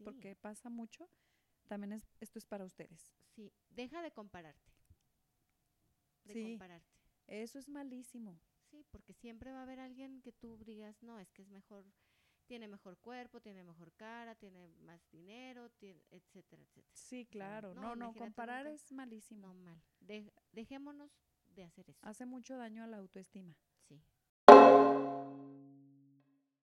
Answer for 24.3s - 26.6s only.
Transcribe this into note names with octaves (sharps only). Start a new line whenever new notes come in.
C#3 C5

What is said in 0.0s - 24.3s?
porque pasa mucho, también es, esto es para ustedes. Sí, deja de compararte. De Sí. compararte. Eso es malísimo. Sí, porque siempre va a haber alguien que tú digas, no, es que es mejor, tiene mejor cuerpo, tiene mejor cara, tiene más dinero, tiene, etcétera, etcétera. Sí, claro. no, No, no, comparar nunca. es malísimo. No mal. De- dejémonos de hacer eso. Hace mucho daño a la autoestima. Sí.